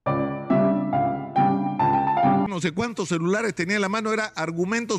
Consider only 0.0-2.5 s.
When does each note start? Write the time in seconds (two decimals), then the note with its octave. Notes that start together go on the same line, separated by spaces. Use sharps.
0.06 C#2 D5
0.50 C#3 G3 D4 E5
0.93 C#2 F5
1.36 C#3 G3 D4 G5
1.79 C#2 A5
1.93 G5
2.07 A5
2.17 F5
2.23 C#3 G3 D4 G5